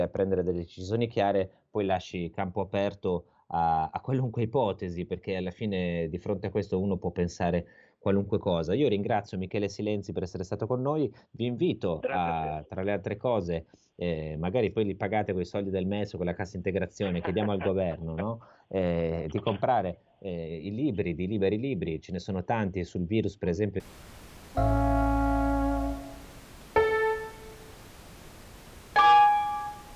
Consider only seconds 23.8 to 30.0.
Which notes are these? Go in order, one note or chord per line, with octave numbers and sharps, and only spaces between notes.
A1 C#4 E5 F5
A4
G#5 D6